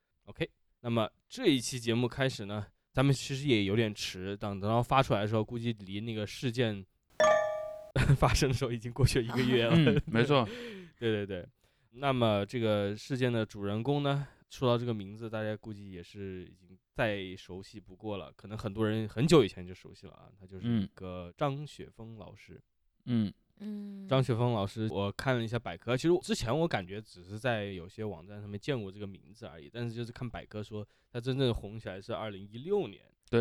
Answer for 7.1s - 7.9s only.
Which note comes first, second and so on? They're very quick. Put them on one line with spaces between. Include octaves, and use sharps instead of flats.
D#5 D6 G#5 E5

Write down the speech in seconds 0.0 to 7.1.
OK，那么这一期节目开始呢，咱们其实也有点迟，等等到发出来的时候，估计离那个事件